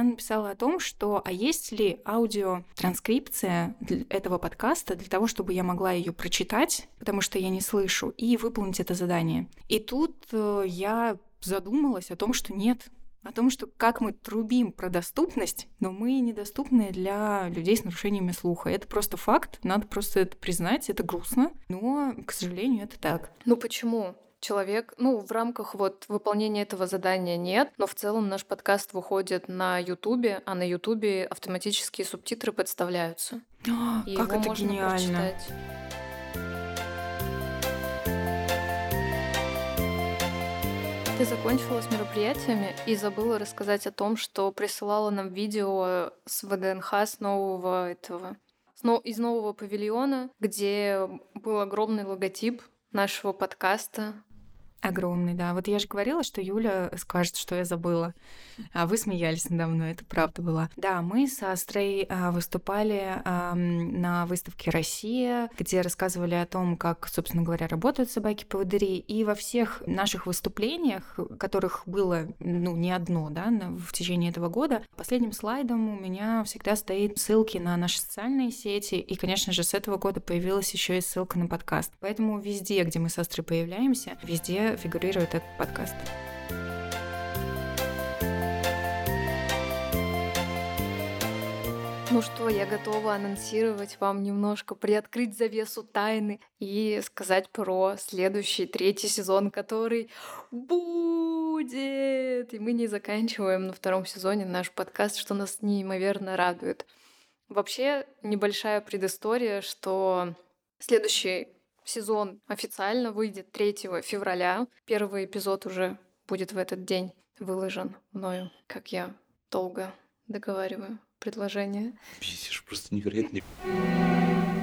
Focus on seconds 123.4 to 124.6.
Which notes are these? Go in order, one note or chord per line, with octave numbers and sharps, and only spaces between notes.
B2 F3 G3 A3 F#4 G4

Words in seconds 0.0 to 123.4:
написала о том, что а есть ли аудиотранскрипция этого подкаста для того, чтобы я могла ее прочитать, потому что я не слышу, и выполнить это задание. И тут э, я задумалась о том, что нет, о том, что как мы трубим про доступность, но мы недоступны для людей с нарушениями слуха. Это просто факт, надо просто это признать, это грустно, но, к сожалению, это так. Ну почему? Человек, ну, в рамках вот выполнения этого задания нет, но в целом наш подкаст выходит на Ютубе, а на Ютубе автоматические субтитры подставляются. О, и как его это можно гениально. Прочитать. Ты закончила с мероприятиями и забыла рассказать о том, что присылала нам видео с ВДНХ с нового этого из нового павильона, где был огромный логотип нашего подкаста Огромный, да. Вот я же говорила, что Юля скажет, что я забыла. А вы смеялись надо мной, это правда было. Да, мы с Астрой а, выступали на выставке «Россия», где рассказывали о том, как, собственно говоря, работают собаки-поводыри. И во всех наших выступлениях, которых было, ну, не одно, да, в течение этого года, последним слайдом у меня всегда стоит ссылки на наши социальные сети. И, конечно же, с этого года появилась еще и ссылка на подкаст. Поэтому везде, где мы с Астрой появляемся, везде фигурирует этот подкаст. Ну что, я готова анонсировать вам немножко, приоткрыть завесу тайны и сказать про следующий третий сезон, который будет. И мы не заканчиваем на втором сезоне наш подкаст, что нас неимоверно радует. Вообще, небольшая предыстория, что следующий сезон официально выйдет 3 февраля. Первый эпизод уже будет в этот день выложен мною, как я долго договариваю предложение. Бесишь, просто невероятно